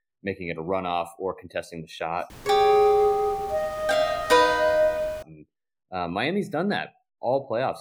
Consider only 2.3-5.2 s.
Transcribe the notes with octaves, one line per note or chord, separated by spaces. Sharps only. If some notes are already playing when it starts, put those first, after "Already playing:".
G4 G#4 C#5
D#5
E5 F5 G5
D#4 B4 F5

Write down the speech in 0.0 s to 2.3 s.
making it a runoff or contesting the shot.